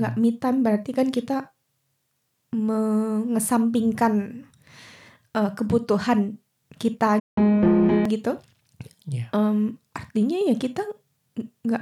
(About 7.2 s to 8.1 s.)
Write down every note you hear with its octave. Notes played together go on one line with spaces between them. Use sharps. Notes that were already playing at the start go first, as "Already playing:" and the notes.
G#3
F3
G#3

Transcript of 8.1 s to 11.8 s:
gitu Yeah. Em, artinya ya kita nggak